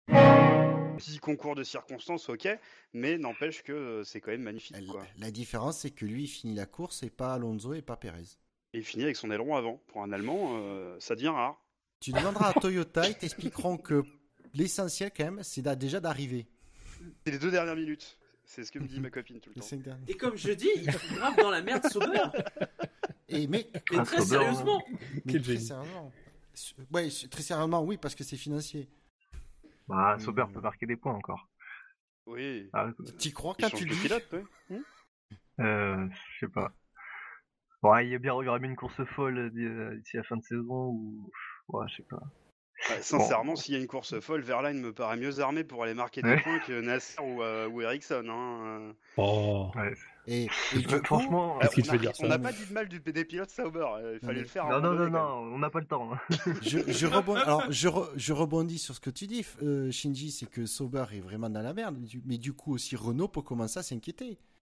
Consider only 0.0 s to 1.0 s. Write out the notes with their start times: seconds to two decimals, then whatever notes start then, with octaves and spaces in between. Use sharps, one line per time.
0.12 B2 D#3 F#3 C#4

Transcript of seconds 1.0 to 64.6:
petit concours de circonstances, ok, mais n'empêche que euh, c'est quand même magnifique. La, Quoi. la différence, c'est que lui, il finit la course et pas Alonso et pas Perez. Et il finit avec son aileron avant. Pour un Allemand, euh, ça devient rare. Tu demanderas à Toyota, ils t'expliqueront que l'essentiel, quand même, c'est déjà d'arriver. C'est les deux dernières minutes. C'est ce que me dit ma copine tout le Les temps. Et comme je dis, il fout grave dans la merde Sauber. Et mais, Mais très Sauber, sérieusement. mais très sérieusement. Ouais, très sérieusement, oui, parce que c'est financier. Bah. Sauber peut marquer des points encore. Oui. Ah, T'y crois quand tu dis pilote, ouais. euh, je sais pas. Ouais, il y a bien, il y aura bien une course folle euh, d'ici la fin de saison ou, ouais, je sais pas. Sincèrement, s'il y a une course folle, Verline me paraît mieux armé pour aller marquer des Ouais. points que Nasser ou, euh, ou Ericsson. Hein. Oh. Ouais. Et, et du Mais coup, franchement, Euh, on n'a pas dit de mal du, des pilotes Sauber. euh, Il fallait le faire. non, non, non, non, on n'a pas le temps. hein. je, je, rebondis, alors, je, re- je rebondis sur ce que tu dis, euh, Shinji, c'est que Sauber est vraiment dans la merde. Mais du coup, aussi, Renault peut commencer à s'inquiéter.